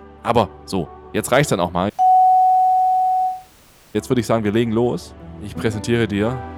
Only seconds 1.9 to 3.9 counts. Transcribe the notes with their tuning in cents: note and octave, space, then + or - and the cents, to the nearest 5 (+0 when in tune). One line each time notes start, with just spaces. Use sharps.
F#5 +10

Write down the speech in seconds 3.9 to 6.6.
Jetzt würde ich sagen, wir legen los. Ich präsentiere dir